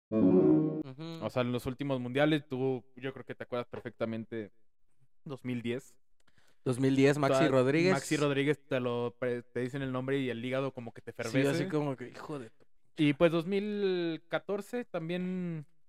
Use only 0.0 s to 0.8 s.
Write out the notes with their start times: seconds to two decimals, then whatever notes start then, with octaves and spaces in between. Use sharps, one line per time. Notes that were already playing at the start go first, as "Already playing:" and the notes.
0.12 A2
0.21 F#2
0.30 F#3
0.40 D#3